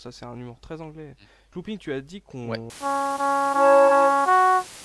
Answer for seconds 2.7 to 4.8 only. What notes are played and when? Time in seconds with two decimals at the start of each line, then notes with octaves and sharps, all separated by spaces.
2.83 C#4
3.19 C#4
3.54 C#4 E4 C#5 A5
3.90 C#4
4.26 F#4